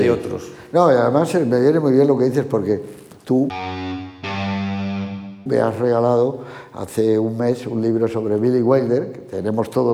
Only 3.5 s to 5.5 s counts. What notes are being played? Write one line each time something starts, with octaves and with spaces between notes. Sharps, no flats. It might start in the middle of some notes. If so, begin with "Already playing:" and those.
Already playing: F#2
G2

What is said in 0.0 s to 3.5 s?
sí. de otros. No, y además eh, me viene muy bien lo que dices porque tú